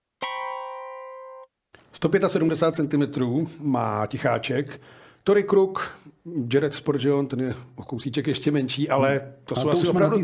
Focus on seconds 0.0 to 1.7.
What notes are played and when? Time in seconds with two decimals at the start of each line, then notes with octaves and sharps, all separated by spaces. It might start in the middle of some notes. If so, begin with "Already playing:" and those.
0.22 C5 G5 A#5 B5 C#6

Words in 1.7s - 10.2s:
175 cm má Ticháček. Tory Kruk, Jared Spurgeon, ten je o kousíček ještě menší, ale to jsou to asi opravdu...